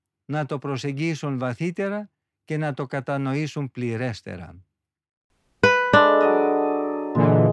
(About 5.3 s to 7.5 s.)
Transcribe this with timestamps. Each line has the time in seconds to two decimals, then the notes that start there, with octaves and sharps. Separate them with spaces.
5.63 B4
5.93 G#3 D4 A4 E5
6.21 F#3 D5 D#5
7.15 A#2 D3 E3 G#3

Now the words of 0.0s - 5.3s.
να το προσεγγίσουν βαθύτερα και να το κατανοήσουν πληρέστερα.